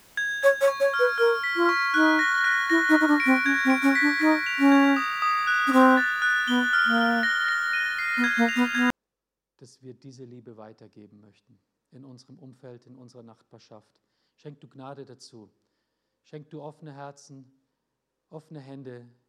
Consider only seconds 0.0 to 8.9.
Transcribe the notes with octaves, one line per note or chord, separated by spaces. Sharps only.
G#6
C#5 G#6
C#5
C#6
C#5
F6
B4
A#4 F6
B6
F4
C#6
D#4 F#6
A#6
F#6
E4 A#6
D#4
A#6
D#4
D4
D7
C4
C#4 G#6
C4
D7
C#4
B6
D4
D#4 B6
F7
C#4
G#6
D#6
D#6
F#6
C#4
C4 D#6
A6
F#6
B3 G7
F6
A#3
F6
A#6
A#6
D#7
C7
B3
G#6
A#3
F7
B3
B3 G#6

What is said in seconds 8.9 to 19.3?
dass wir diese Liebe weitergeben möchten in unserem Umfeld, in unserer Nachbarschaft. Schenk du Gnade dazu. Schenk du offene Herzen, offene Hände,